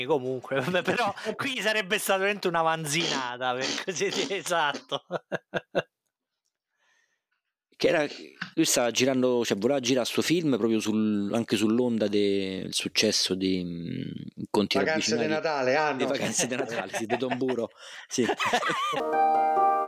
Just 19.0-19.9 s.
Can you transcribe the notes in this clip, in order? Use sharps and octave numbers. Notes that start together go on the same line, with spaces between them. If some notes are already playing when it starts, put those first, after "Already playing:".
Already playing: A#3 D#4
G5
F5
G4